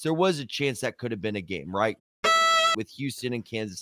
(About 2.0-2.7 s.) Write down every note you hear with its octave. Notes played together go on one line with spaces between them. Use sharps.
E5